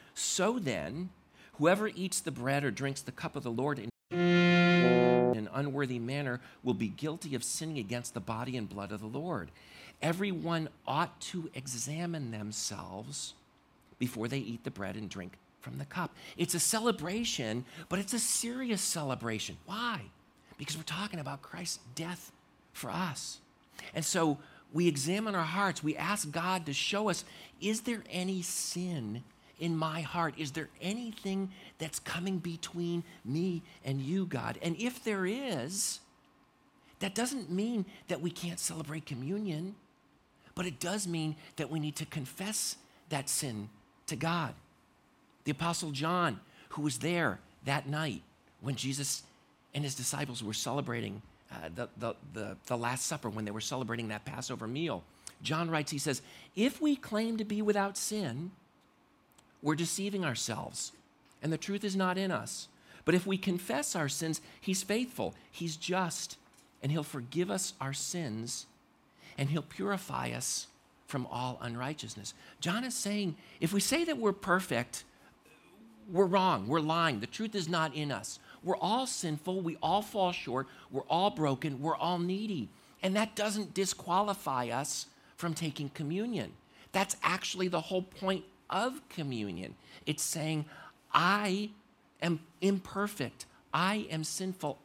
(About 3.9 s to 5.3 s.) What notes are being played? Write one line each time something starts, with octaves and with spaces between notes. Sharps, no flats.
F3 F4
B2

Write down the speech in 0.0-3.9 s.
So then, Whoever eats the bread or drinks the cup of the Lord in